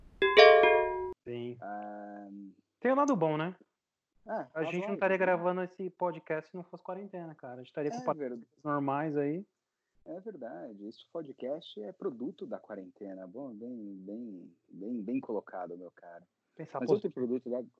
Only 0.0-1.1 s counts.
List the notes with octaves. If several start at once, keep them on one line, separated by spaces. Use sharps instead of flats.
G4
G#4 A4 D#5 F5
F#4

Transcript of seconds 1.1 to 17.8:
Sim. Tem um lado bom, né? É, a gente não estaria gravando esse podcast se não fosse quarentena, cara. A gente estaria é, com verdade. normais aí. É verdade. Esse podcast é produto da quarentena. Bom, bem, bem, bem, bem colocado, meu cara. Pensar Mas outro produto da